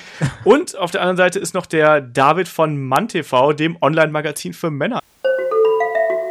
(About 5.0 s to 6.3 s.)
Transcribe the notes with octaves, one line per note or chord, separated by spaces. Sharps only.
C5
F#4
A4
B5
F5
E5
F#4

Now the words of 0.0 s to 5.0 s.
Und auf der anderen Seite ist noch der David von MannTV, dem Online-Magazin für Männer.